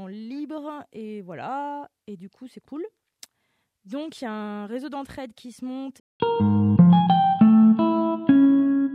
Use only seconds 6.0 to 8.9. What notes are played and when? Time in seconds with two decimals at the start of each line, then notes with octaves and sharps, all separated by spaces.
6.22 A#4
6.40 G#2
6.79 F3
6.93 G#5
7.10 G5
7.41 A3
7.79 E4
8.29 C#4